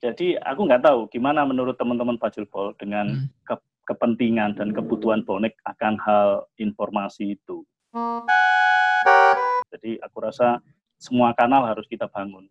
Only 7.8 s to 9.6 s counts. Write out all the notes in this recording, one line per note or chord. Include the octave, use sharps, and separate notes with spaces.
A#3
F#5 G#5
G4 A#4 C#5 F#5 G5
B4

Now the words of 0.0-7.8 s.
Jadi aku nggak tahu gimana menurut teman-teman Bajul Pol dengan Hmm. ke- kepentingan dan kebutuhan bonek akan hal informasi itu.